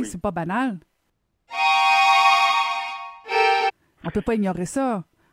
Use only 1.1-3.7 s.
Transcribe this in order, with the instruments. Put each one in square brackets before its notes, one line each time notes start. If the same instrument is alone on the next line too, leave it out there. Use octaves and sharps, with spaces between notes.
[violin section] F5 G5 A#5 C#6 D#6
G4 A4 A#4 G5 E6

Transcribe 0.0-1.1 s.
C'est pas banal.